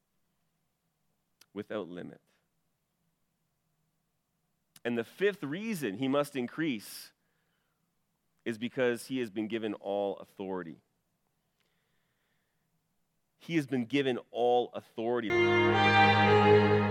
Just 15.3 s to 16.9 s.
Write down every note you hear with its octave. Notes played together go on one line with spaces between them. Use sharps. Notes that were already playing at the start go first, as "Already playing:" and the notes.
Already playing: G#2 D#3 F4
G4
G#4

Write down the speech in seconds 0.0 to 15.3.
Without limit. And the fifth reason he must increase is because he has been given all authority. he has been given all authority.